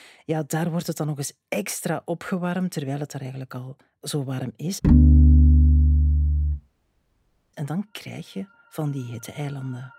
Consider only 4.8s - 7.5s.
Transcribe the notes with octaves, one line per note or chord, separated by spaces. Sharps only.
D2 B3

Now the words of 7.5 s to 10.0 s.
En dan krijg je van die hitte-eilanden.